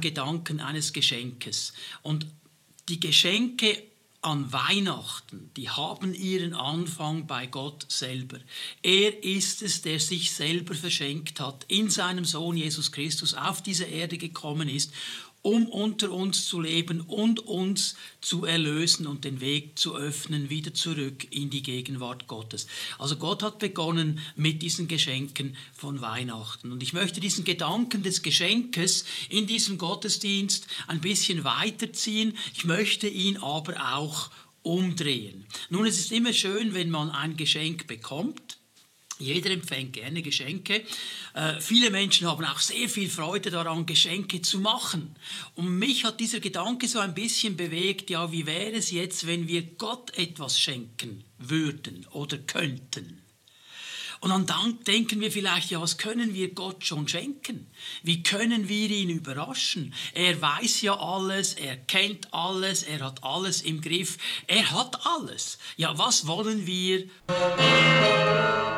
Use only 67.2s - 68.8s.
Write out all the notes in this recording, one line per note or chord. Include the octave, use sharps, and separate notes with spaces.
F3
D#2 A3 C4
G#3 F#4 D#5
A2